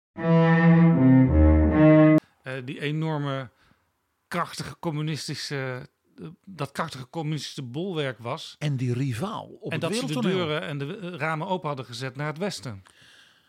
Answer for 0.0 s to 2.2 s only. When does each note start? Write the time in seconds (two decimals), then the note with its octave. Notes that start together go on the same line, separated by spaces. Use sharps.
0.19 E3
0.93 C3
1.29 D#2
1.69 D#3